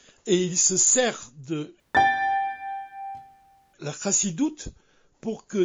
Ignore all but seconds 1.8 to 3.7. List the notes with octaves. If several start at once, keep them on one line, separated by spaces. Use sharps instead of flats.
G5 A6